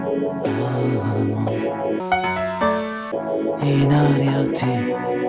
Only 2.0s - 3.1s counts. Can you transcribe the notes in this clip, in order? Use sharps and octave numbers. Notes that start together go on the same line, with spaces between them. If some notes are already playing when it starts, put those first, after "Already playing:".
Already playing: F#3
F#5
F#2
E5
A3 D5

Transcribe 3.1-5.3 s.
in aria ti